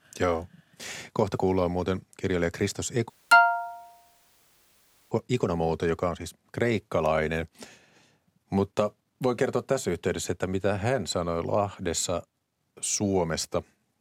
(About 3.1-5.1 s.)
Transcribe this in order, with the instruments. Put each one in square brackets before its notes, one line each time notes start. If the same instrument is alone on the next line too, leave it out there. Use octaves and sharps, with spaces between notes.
[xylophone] F5 A#5 F6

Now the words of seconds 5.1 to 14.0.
Ikonomouto, joka on siis kreikkalainen, mutta voi kertoa tässä yhteydessä, että mitä hän sanoi Lahdessa Suomesta.